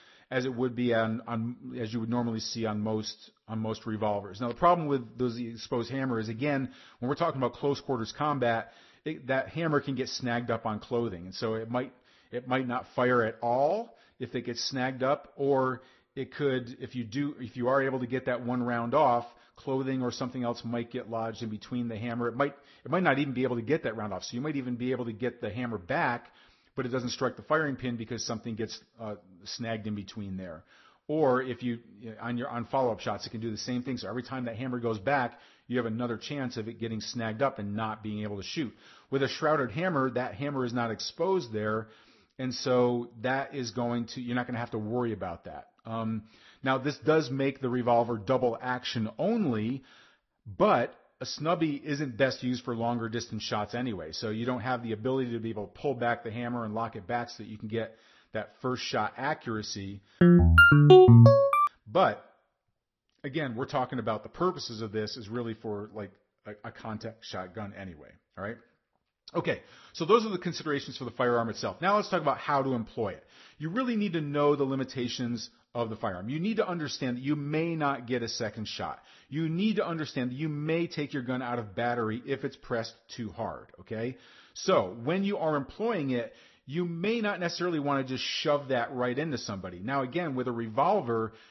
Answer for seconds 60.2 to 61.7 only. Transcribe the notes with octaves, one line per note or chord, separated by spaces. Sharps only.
F3
E2
F6
D3
F#4
A#2
C#5
D6